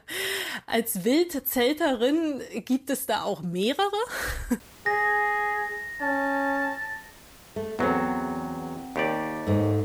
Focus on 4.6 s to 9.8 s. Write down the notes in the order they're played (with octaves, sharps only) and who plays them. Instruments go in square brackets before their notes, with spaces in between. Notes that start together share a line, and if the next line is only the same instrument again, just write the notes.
[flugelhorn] G#4 [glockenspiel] A#6
[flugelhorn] C#4 [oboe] A5
[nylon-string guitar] A3
[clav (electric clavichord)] E2 F#3 [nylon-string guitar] B3 C4
[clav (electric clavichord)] D#2 G4 D5
[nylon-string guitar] G#2 A3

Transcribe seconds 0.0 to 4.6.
Als Wildzelterin gibt es da auch mehrere?